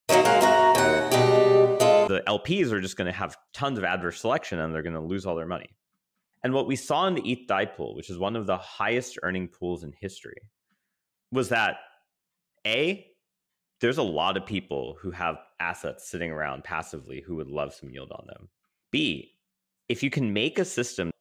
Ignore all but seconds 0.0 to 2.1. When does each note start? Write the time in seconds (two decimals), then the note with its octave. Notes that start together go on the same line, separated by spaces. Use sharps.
0.09 D#3 F#3 G3 A#3 F#4
0.25 G#3 A#3 F5 F#5
0.41 F#2 F#4 A#5
0.75 D#2 F#5
1.11 B2 G3 G#3 G4
1.80 G#3 F4 A4